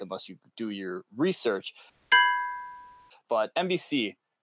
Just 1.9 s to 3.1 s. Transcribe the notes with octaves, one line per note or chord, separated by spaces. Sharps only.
B5 G6 G#6 C7